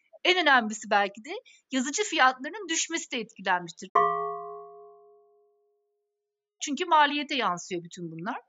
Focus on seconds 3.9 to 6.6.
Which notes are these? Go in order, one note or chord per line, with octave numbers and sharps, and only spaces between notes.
G#4 F5 C6 C#6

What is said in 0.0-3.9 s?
en önemlisi belki de yazıcı fiyatlarının düşmesi de etkilenmiştir.